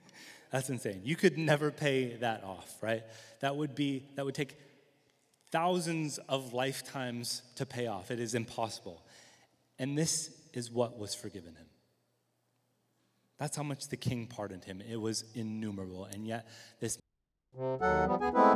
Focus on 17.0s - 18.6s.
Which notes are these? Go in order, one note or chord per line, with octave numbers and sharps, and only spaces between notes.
C3
D#2 F#3 A4 F#5
F3 G3 B3
D2 B3 G#4 G#5
G#3 A3 B3 C4 E4 B4